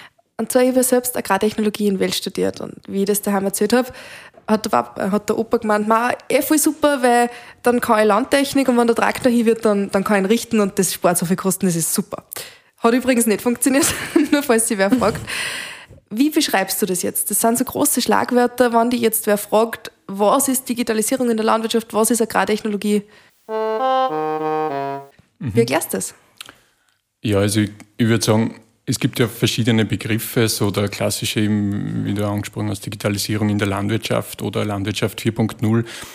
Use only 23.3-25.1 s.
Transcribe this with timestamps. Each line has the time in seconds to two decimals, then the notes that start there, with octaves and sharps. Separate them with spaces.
23.49 A3
23.79 C4
24.10 D#3
24.40 D#3
24.70 C#3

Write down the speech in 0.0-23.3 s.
Und zwar, ich habe selbst Agrartechnologie in Welt studiert und wie ich das daheim erzählt habe, hat der, hat der Opa gemeint, ma, eh voll super, weil dann kann ich Landtechnik und wenn der Traktor hier wird, dann, dann kann ich ihn richten und das spart so viel Kosten, das ist super. Hat übrigens nicht funktioniert, nur falls sich wer fragt. Wie beschreibst du das jetzt? Das sind so große Schlagwörter, wenn die jetzt wer fragt, was ist Digitalisierung in der Landwirtschaft, was ist Agrartechnologie?